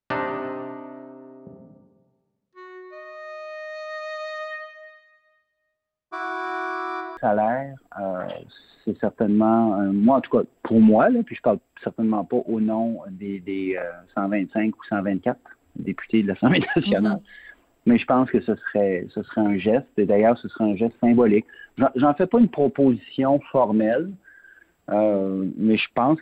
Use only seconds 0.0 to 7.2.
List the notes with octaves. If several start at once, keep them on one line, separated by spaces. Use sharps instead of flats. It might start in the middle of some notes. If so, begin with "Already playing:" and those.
C3 D4 D#4
F#4
D#5
E4 F#4 D6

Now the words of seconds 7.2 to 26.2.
salaire, euh, c'est certainement, moi en tout cas pour moi, là, puis je parle certainement pas au nom des, 125 euh, ou 124 députés de l'Assemblée nationale. Mm-hmm. Mais je pense que ce serait, ce serait un geste, et d'ailleurs, ce serait un geste symbolique. J'en fais pas une proposition formelle, euh, mais je pense